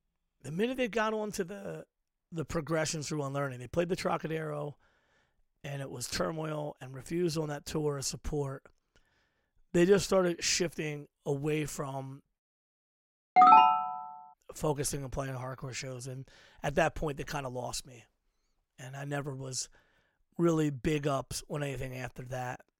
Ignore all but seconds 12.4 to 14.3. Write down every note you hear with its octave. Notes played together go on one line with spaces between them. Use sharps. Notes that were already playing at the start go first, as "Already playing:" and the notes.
F#5
D#6
E6
A5
B5